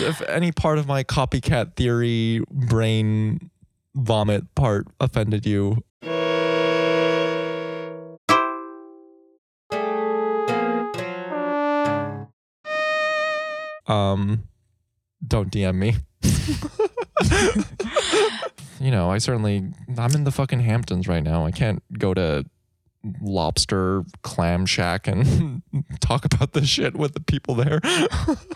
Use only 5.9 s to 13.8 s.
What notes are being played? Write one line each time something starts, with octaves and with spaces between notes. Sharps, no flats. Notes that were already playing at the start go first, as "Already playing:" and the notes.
E3 A#4 C#5
E4 G4 C5
G3 A3 G#4
F3 A#3 B3
F3 F#3
D4
G#2 C#3
D#5